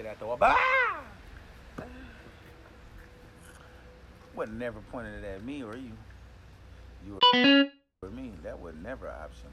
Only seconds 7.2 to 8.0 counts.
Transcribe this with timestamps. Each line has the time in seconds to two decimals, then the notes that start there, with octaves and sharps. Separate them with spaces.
7.23 B4
7.33 B3
7.44 C#4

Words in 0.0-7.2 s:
at the wall. Ah! Would never pointed it at me or you. You